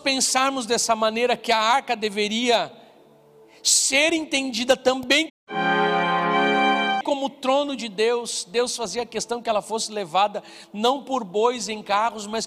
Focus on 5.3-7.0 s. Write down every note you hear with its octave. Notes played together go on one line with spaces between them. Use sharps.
F3 G#3 C#4 G5
G5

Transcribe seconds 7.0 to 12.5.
como trono de Deus, Deus fazia questão que ela fosse levada não por bois em carros, mas